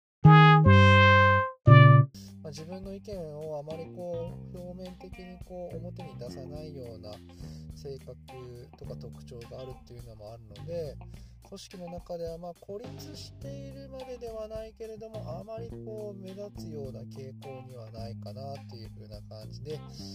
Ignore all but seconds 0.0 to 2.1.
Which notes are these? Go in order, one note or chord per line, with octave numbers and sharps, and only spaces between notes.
D#3 G#4
G2 C5
A#2 C#3 D5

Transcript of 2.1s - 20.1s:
まあ、自分の意見をあまりこう表面的にこう表に出さないような性格とか特徴があるっていうのもあるので組織の中ではま孤立しているまでではないけれどもあまりこう目立つような傾向にはないかなっていう風な感じで